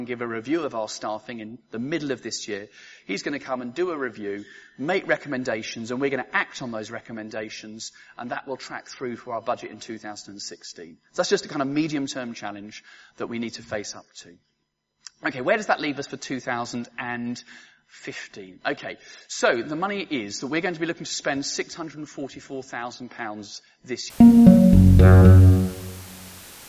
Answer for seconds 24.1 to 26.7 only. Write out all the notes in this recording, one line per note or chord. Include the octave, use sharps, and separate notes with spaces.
A#3
F#3
F#1
F#2
F#2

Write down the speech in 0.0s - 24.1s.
and give a review of our staffing in the middle of this year. He's going to come and do a review, make recommendations, and we're going to act on those recommendations, and that will track through for our budget in 2016. So that's just a kind of medium-term challenge that we need to face up to. Okay, where does that leave us for 2015? Okay, so the money is that we're going to be looking to spend £644,000 this